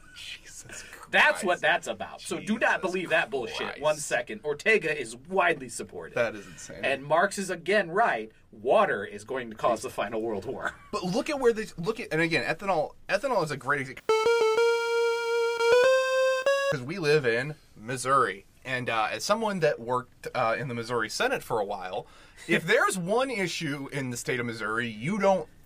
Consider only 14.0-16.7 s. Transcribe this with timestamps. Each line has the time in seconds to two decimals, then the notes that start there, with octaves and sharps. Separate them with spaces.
14.09 A4
14.26 A#4
14.41 A4
14.57 A#4
15.60 A#4
15.72 B4
15.84 C5
16.46 C#5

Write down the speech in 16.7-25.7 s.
because we live in Missouri and uh, as someone that worked uh, in the Missouri Senate for a while, if there's one issue in the state of Missouri you don't